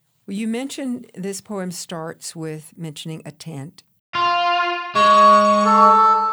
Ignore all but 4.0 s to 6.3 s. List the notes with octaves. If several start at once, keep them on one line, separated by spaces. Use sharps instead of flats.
F4
G#3 C#6
A4